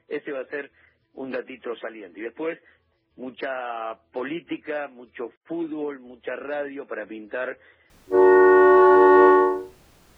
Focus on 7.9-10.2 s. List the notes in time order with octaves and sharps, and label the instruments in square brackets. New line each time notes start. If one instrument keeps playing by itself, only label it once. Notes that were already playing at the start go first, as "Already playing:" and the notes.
[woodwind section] A#2 D4 F#4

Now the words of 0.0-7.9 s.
Ese va a ser un datito saliente. Y después mucha política, mucho fútbol, mucha radio para pintar